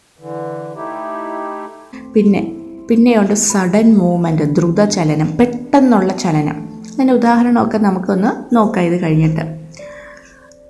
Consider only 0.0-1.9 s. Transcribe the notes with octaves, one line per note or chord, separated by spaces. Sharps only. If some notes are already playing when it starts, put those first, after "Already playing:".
D3 E3
A3 D#4 E4 G4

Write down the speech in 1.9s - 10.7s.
പിന്നെ പിന്നെയുണ്ട് സഡൻ മൂവ്മെന്റ് ദ്രുത ചലനം പെട്ടെന്നുള്ള ചലനം. അതിന്റെ ഉദാഹരണമൊക്കെ നമുക്കൊന്ന് നോക്കാം ഇത് കഴിഞ്ഞിട്ട്.